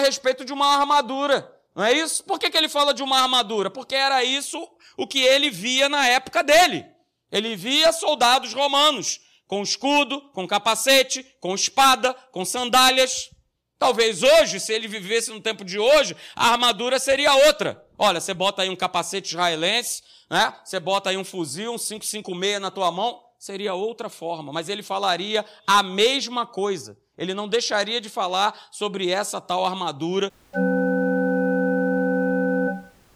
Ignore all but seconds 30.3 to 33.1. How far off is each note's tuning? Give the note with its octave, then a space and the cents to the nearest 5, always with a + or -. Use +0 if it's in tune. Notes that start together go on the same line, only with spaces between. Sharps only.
F#3 +15 C4 +25 B4 +30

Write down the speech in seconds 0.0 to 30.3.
respeito de uma armadura. Não é isso? Por que, que ele fala de uma armadura? Porque era isso o que ele via na época dele. Ele via soldados romanos com escudo, com capacete, com espada, com sandálias. Talvez hoje, se ele vivesse no tempo de hoje, a armadura seria outra. Olha, você bota aí um capacete israelense, né? Você bota aí um fuzil, um 556 na tua mão, seria outra forma, mas ele falaria a mesma coisa. Ele não deixaria de falar sobre essa tal armadura